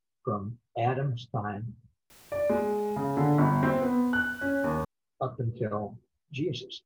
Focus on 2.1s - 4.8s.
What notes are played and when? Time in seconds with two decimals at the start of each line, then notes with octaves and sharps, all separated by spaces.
2.32 D5
2.49 G#3
2.96 C#3
3.17 D3
3.38 G1
3.63 C4
3.82 B3
4.13 F#6
4.41 C#4
4.64 D#2